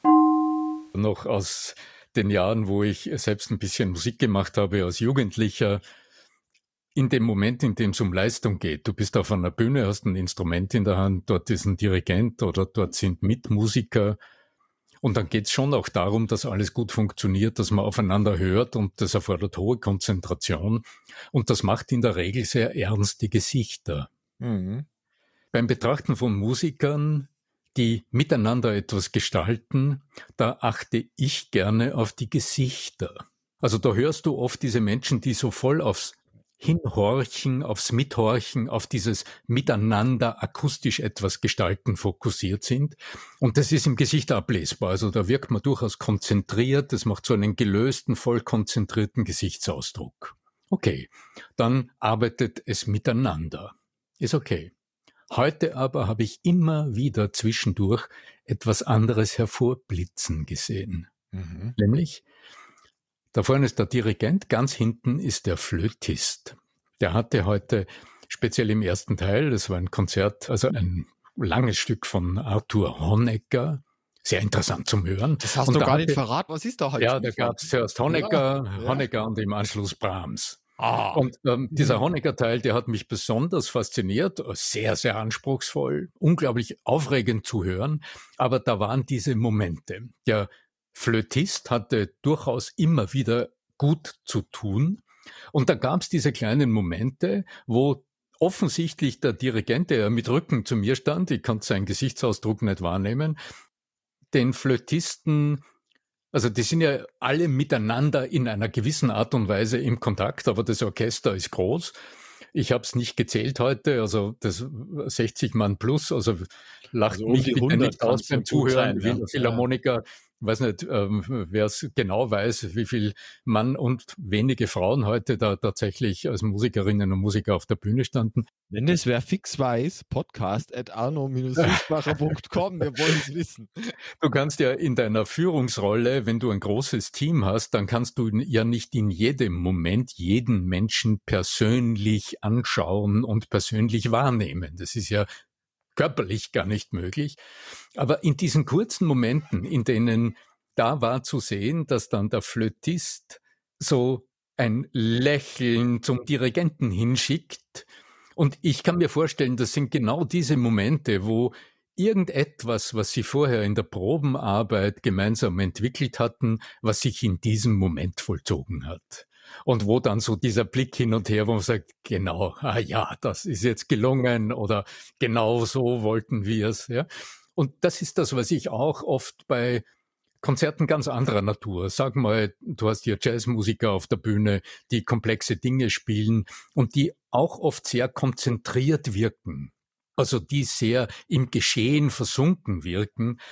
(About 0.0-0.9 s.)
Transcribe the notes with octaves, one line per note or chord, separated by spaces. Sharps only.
D#4 F#5 C6